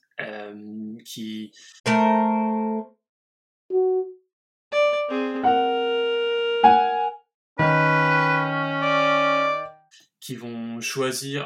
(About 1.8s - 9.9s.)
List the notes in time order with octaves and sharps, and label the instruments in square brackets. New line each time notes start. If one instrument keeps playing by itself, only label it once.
[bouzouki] A3 A#4 C5
[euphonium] F#4
[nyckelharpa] D5
C4 G#4
[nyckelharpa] A#4 [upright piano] F#5
[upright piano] F#5 G#5
[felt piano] D#3 [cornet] C#4 [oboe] B4
[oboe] D5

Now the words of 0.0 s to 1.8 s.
euh, qui